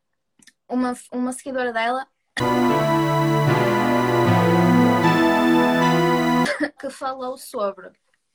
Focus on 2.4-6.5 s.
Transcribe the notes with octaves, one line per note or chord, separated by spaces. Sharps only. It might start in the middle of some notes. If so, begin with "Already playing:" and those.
Already playing: B2 B3 D4 F4 B5 B6
D3 A3 E4
B2 G#3 D4 F4
A2 F3 B3
E3 G#3 B3 E4 A5 A6
E3 B3 F4 B5 B6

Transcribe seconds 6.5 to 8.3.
que falou sobre.